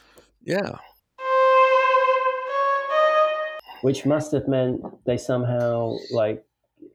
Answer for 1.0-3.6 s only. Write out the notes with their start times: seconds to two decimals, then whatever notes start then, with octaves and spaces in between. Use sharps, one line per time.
1.22 C5
2.48 C#5
2.91 D#5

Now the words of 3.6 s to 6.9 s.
Which must have meant they somehow, like,